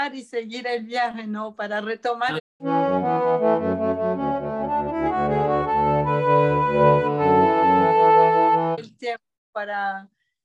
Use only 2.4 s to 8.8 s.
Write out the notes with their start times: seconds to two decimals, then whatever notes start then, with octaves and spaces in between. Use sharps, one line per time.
2.63 E3 C#4
2.82 F#2
3.01 E3 B3
3.20 E3
3.39 E3 A3
3.58 F#2 A3
3.76 F#2 A3
3.96 F#2 A3
4.14 D2 C#4
4.33 D2
4.39 A3
4.52 D2
4.59 C#4
4.66 D4
4.71 D2
4.84 D4
4.90 D2 E4
5.03 G#4
5.09 D2 F#4
5.29 D3 G#4
5.47 D2 F#4
5.66 D2 A4
5.86 D3
6.04 D3 B4
6.23 D3
6.43 D2
6.61 D2
6.80 D3
6.99 D3
7.18 F#2 A4
7.37 E3
7.57 F#2
7.75 E3
7.94 E3
8.13 E3
8.32 E3
8.51 E3